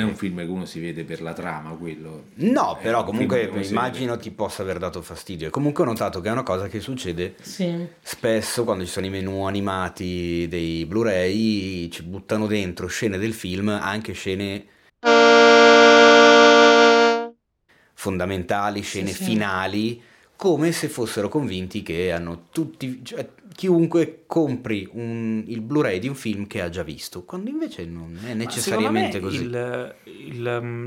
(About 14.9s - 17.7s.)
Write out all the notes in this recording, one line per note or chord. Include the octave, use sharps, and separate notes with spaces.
A#3 D4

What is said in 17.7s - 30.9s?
fondamentali, scene sì, finali. Sì come se fossero convinti che hanno tutti, cioè, chiunque compri un, il Blu-ray di un film che ha già visto, quando invece non è necessariamente così. Il, il, mm,